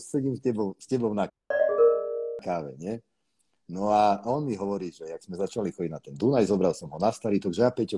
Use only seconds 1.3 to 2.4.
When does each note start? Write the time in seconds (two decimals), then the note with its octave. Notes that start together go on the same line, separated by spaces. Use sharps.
1.50 D5
1.60 D#5
1.69 G#4
1.78 A#4